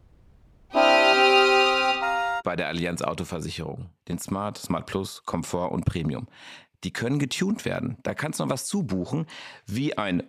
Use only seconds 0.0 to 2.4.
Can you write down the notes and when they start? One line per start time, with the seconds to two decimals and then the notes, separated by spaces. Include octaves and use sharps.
0.75 C4 D4 E4 G4 D#6 F6
1.15 C4
2.02 F5 A#5